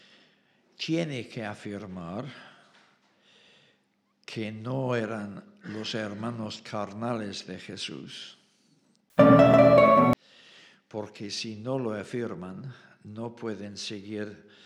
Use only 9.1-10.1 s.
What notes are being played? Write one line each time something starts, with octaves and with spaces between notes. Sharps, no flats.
E2 B2 A3 C#4 D5
E5
E5
D5
C#5
B2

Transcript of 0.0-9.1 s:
tiene que afirmar que no eran los hermanos carnales de Jesús,